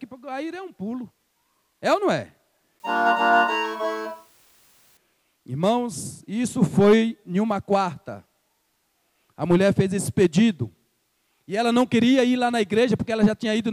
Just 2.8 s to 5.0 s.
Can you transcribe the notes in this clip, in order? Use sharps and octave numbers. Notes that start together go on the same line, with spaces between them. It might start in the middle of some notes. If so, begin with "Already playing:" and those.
G3 A#3 D4 F4 A#5
C#6
A#5
G3 A#3 D4 F4 A#5
A#5
A3 E4 A#5
C#6
A3 E4 C#6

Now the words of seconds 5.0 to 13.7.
Irmãos, isso foi em uma quarta. A mulher fez esse pedido. E ela não queria ir lá na igreja, porque ela já tinha ido